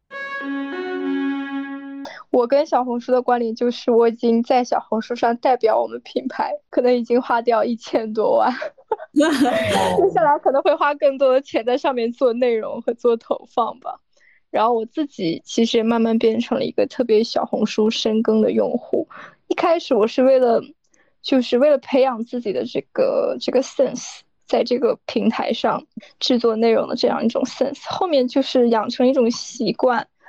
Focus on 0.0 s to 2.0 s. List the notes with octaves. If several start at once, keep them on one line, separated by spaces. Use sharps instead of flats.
C#5
C#4
F#4
C#4